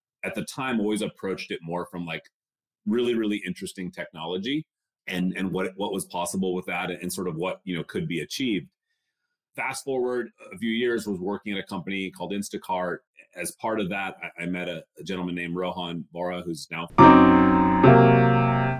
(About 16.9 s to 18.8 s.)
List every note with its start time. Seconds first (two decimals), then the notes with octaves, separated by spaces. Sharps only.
16.98 F#2 F#3 C4 D#4 A#5 D6
17.83 C3 F#3 A#3